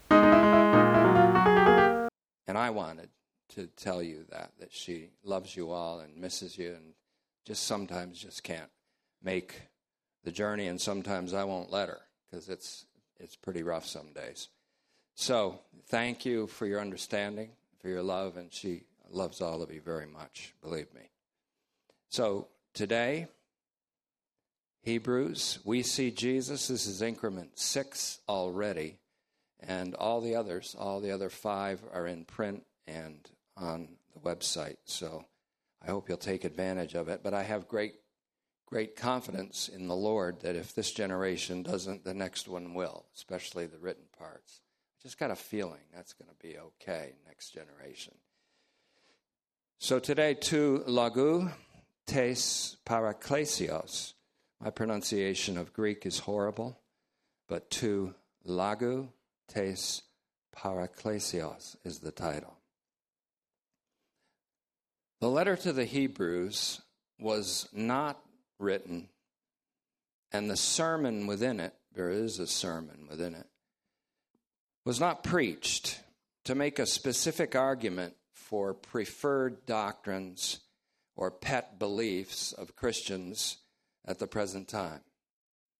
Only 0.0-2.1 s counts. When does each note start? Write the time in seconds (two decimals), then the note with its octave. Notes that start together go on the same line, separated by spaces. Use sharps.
0.11 G#3 D#4
0.23 D#4
0.32 E4
0.43 G#3
0.53 E4
0.73 A#2 D#4
0.94 E4
1.05 F#3
1.15 F4
1.35 F#3 F#4
1.46 G#4
1.56 G4
1.66 A#3 G#4
1.78 G4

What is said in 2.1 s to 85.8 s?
and I wanted to tell you that that she loves you all and misses you, and just sometimes just can't make the journey, and sometimes I won't let her because it's it's pretty rough some days. So, thank you for your understanding, for your love, and she loves all of you very much. Believe me. So today Hebrews, we see Jesus. This is increment six already, and all the others, all the other five, are in print and on the website. So I hope you'll take advantage of it. But I have great, great confidence in the Lord that if this generation doesn't, the next one will, especially the written parts. I just got a feeling that's going to be okay next generation. So today, to lagu tes paraklesios my pronunciation of Greek is horrible, but to lagu tes paraklesios is the title. The letter to the Hebrews was not written, and the sermon within it, there is a sermon within it, was not preached to make a specific argument for preferred doctrines or pet beliefs of Christians at the present time.